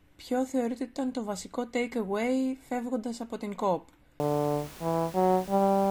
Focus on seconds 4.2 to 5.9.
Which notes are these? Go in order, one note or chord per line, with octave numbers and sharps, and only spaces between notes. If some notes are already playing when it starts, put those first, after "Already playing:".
Already playing: D3
E3
F#3
G3